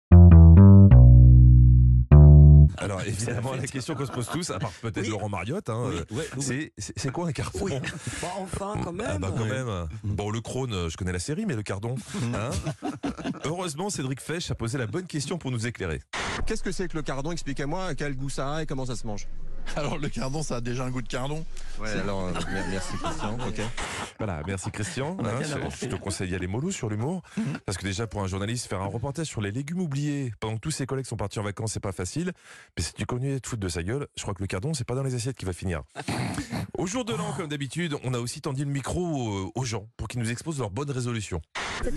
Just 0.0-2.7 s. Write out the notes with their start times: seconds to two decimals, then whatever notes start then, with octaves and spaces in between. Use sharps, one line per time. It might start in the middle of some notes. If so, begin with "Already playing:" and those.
0.12 F2
0.31 E2
0.57 G2
0.91 B1
2.12 D2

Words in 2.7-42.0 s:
alors évidemment, la, question qu'on se pose tous, à part peut-être Oui. Laurent Mariotte, hein, Oui, euh, oui. c'est quoi un cardon Oui. Bah, enfin, quand même. Ah bah quand même. Bon, le crône, euh, je connais la série, mais le cardon. hein Heureusement, Cédric Fesch a posé la bonne question pour nous éclairer. Qu'est-ce que c'est que le cardon? Expliquez-moi quel goût ça a et comment ça se mange? Alors le cardon, ça a déjà un goût de cardon. Ouais, alors euh, mer- merci Christian. Ok. Voilà, merci Christian. Hein, je, te conseille d'y aller mollo sur l'humour. Parce que déjà, pour un journaliste, faire un reportage sur les légumes oubliés pendant que tous ses collègues sont partis en vacances, c'est pas facile. Mais si tu continues à te foutre de sa gueule, je crois que le cardon, c'est pas dans les assiettes qui va finir. Au jour de l'an, comme d'habitude, on a aussi tendu le micro euh, aux gens pour qu'ils nous exposent leurs bonnes résolutions. Cette